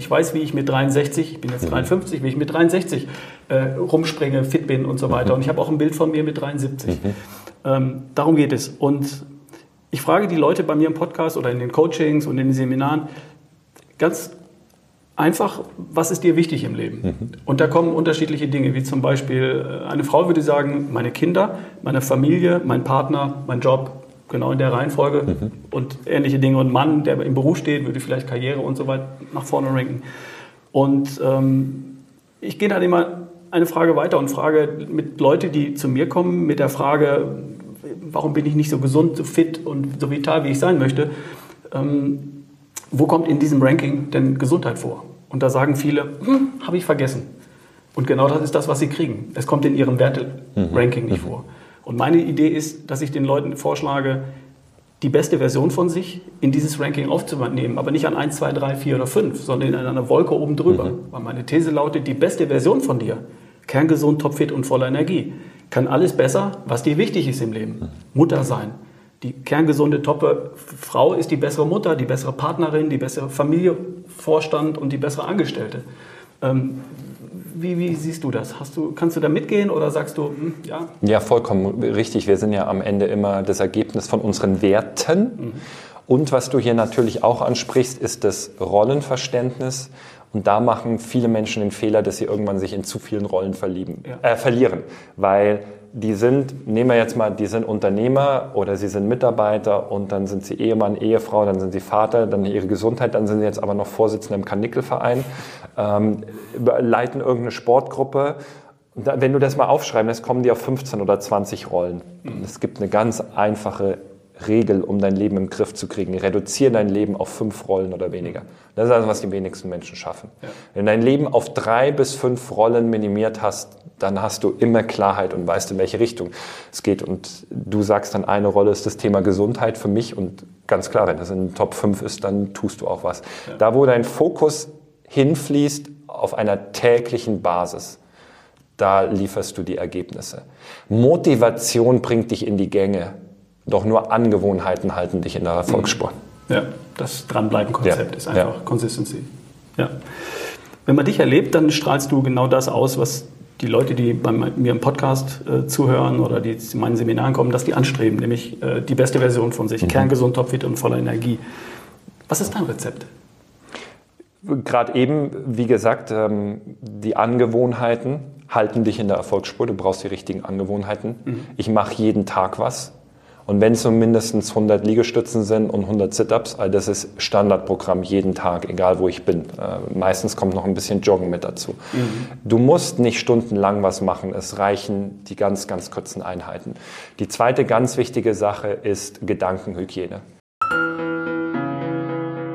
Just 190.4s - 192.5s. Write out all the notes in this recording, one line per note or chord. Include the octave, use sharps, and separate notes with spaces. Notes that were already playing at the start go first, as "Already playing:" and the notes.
E6
E3 F6
E3
E3
C#3
E3
E3
E3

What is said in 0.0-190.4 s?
Ich weiß, wie ich mit 63, ich bin jetzt 53, mhm. wie ich mit 63 äh, rumspringe, fit bin und so weiter. Mhm. Und ich habe auch ein Bild von mir mit 73. Mhm. Ähm, darum geht es. Und ich frage die Leute bei mir im Podcast oder in den Coachings und in den Seminaren ganz einfach, was ist dir wichtig im Leben? Mhm. Und da kommen unterschiedliche Dinge, wie zum Beispiel, äh, eine Frau würde sagen, meine Kinder, meine Familie, mein Partner, mein Job, genau in der Reihenfolge mhm. und ähnliche Dinge. Und Mann, der im Beruf steht, würde vielleicht Karriere und so weiter nach vorne ranken. Und ähm, ich gehe dann immer eine Frage weiter und frage mit Leuten, die zu mir kommen, mit der Frage, warum bin ich nicht so gesund, so fit und so vital, wie ich sein möchte, ähm, wo kommt in diesem Ranking denn Gesundheit vor? Und da sagen viele, hm, habe ich vergessen. Und genau das ist das, was sie kriegen. Es kommt in ihrem Werte-Ranking nicht mhm. vor. Und meine Idee ist, dass ich den Leuten vorschlage, die beste Version von sich in dieses Ranking aufzunehmen, aber nicht an 1, 2, 3, 4 oder 5, sondern in einer Wolke oben drüber. Mhm. Weil meine These lautet, die beste Version von dir, kerngesund, topfit und voller Energie, kann alles besser, was dir wichtig ist im Leben. Mutter sein. Die kerngesunde, toppe Frau ist die bessere Mutter, die bessere Partnerin, die bessere Familievorstand und die bessere Angestellte. Ähm, wie, wie, siehst du das? Hast du, kannst du da mitgehen oder sagst du, hm, ja? Ja, vollkommen richtig. Wir sind ja am Ende immer das Ergebnis von unseren Werten. Mhm. Und was du hier natürlich auch ansprichst, ist das Rollenverständnis. Und da machen viele Menschen den Fehler, dass sie irgendwann sich in zu vielen Rollen verlieben, ja. äh, verlieren. Weil die sind, nehmen wir jetzt mal, die sind Unternehmer oder sie sind Mitarbeiter und dann sind sie Ehemann, Ehefrau, dann sind sie Vater, dann ihre Gesundheit, dann sind sie jetzt aber noch Vorsitzende im Kanickelverein, ähm, leiten irgendeine Sportgruppe. Wenn du das mal aufschreiben lässt, kommen die auf 15 oder 20 Rollen. Und es gibt eine ganz einfache Regel, um dein Leben im Griff zu kriegen. Reduziere dein Leben auf fünf Rollen oder weniger. Das ist also, was die wenigsten Menschen schaffen. Ja. Wenn dein Leben auf drei bis fünf Rollen minimiert hast, dann hast du immer Klarheit und weißt, in welche Richtung es geht. Und du sagst dann, eine Rolle ist das Thema Gesundheit für mich. Und ganz klar, wenn das in den Top 5 ist, dann tust du auch was. Ja. Da, wo dein Fokus hinfließt, auf einer täglichen Basis, da lieferst du die Ergebnisse. Motivation bringt dich in die Gänge. Doch nur Angewohnheiten halten dich in der Erfolgsspur. Ja, das Dranbleiben-Konzept ja. ist einfach ja. Consistency. Ja. Wenn man dich erlebt, dann strahlst du genau das aus, was die Leute, die bei mir im Podcast äh, zuhören oder die zu meinen Seminaren kommen, dass die anstreben, nämlich äh, die beste Version von sich, mhm. kerngesund, topfit und voller Energie. Was ist dein Rezept? Gerade eben, wie gesagt, ähm, die Angewohnheiten halten dich in der Erfolgsspur. Du brauchst die richtigen Angewohnheiten. Mhm. Ich mache jeden Tag was. Und wenn es so mindestens 100 Liegestützen sind und 100 Sit-Ups, also das ist Standardprogramm jeden Tag, egal wo ich bin. Äh, meistens kommt noch ein bisschen Joggen mit dazu. Mhm. Du musst nicht stundenlang was machen, es reichen die ganz, ganz kurzen Einheiten. Die zweite ganz wichtige Sache ist Gedankenhygiene.